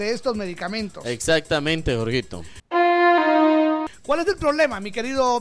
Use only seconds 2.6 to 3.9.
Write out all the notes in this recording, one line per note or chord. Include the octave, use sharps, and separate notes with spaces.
F4
D#4